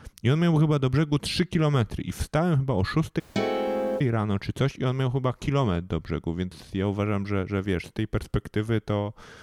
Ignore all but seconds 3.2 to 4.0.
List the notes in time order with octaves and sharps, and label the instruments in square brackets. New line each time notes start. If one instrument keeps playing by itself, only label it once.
[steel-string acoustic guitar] G#3 A3 C4 E4 F#4 G#4